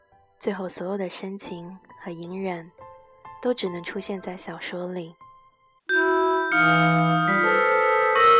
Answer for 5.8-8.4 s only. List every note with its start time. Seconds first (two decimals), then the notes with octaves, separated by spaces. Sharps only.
5.89 E4 F#4 G6
6.52 E3 D#4 F5 D#6 F6 C#7
7.28 G3 F4 B6
7.43 A4 B4 C5
8.15 A#4 C#5 C#6 E6 A#6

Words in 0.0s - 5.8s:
最后所有的深情和隐忍，都只能出现在小说里，